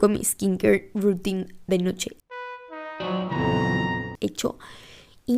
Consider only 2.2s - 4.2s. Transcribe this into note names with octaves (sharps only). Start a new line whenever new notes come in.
B4
D#4
F3 F#3 F#4 D5
A#1 F2 C#3 E3 F#3 B3 A#5